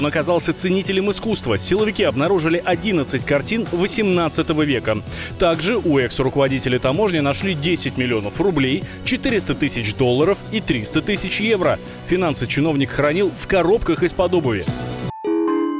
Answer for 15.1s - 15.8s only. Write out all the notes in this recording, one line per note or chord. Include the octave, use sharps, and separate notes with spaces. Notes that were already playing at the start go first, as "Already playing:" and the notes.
Already playing: A5
E4 G#4
D4 C6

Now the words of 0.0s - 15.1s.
Он оказался ценителем искусства. Силовики обнаружили 11 картин 18 века. Также у экс-руководителя таможни нашли 10 миллионов рублей, 400 тысяч долларов и 300 тысяч евро. Финансы чиновник хранил в коробках из-под обуви.